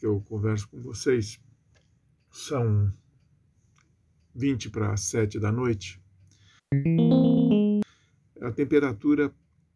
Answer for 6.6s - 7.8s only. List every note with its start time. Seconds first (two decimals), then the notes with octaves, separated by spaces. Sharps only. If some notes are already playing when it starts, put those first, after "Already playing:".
6.72 C#3
6.85 E3
6.98 A#3
7.11 C4
7.24 A#3
7.37 A#3
7.51 G#3